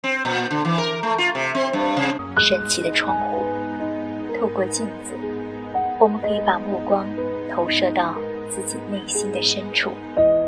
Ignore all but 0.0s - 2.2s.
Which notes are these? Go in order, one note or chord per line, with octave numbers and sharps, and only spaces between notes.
C4
A#2
D3
E3
A#4
A3
F4
C3
C4
G2
C3